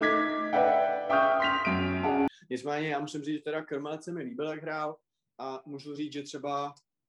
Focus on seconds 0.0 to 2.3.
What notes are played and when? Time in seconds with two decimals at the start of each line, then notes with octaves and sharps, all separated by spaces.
0.01 A3 D#4 D6 G#6 B6
0.53 B4 D5 E5 F#5 G5
1.09 E5 G5 C#6 D#6 F6 G6
1.40 C6 B6 F7
1.65 F#2 D7
2.03 C#4 D4 G#4 F#5 A5